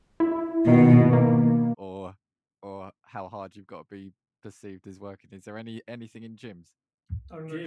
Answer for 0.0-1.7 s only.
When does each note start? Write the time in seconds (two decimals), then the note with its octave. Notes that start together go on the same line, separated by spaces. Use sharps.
0.20 E4
0.66 B2 D#3
1.13 A#3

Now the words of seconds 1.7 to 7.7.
or or how hard you've got to be perceived as working? Is there any anything in gyms? Don't look